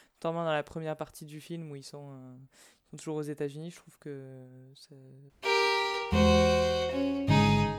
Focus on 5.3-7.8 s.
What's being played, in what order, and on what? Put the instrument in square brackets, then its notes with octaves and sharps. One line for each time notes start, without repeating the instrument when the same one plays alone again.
[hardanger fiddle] G4 A#4
[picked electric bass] E2 G#3 [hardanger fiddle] F#4 C5
[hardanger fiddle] C#4
[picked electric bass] G#1 D3 G#3 [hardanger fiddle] D#4 G#4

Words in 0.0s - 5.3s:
notamment dans la première partie du film où ils sont, euh, sont toujours aux États-Unis, je trouve que ça-